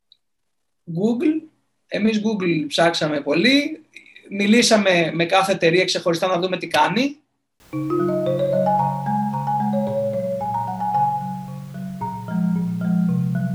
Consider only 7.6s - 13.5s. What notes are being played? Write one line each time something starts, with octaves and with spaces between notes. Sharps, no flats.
C#3 D#4
F4
F#3
D#5
C#3 C5
C#5
F#3 D#5
G#5
C#3 A#5
G#3 G#5
C#3 A#5
G#5
G#3
C#5
A#2 C#5
F#3 C#5
A#2 G#5
A#5
F#3 F#5
G#5
C#3 G#5
F#3
C#3
F#3
A#2 A#5
F3 G#3
A#2
F3 G#3
C3
F#3